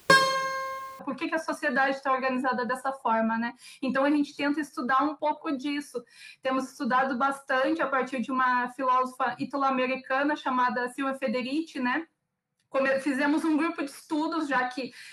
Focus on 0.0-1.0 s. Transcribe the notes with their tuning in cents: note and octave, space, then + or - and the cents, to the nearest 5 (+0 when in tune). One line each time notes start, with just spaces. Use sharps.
C5 +30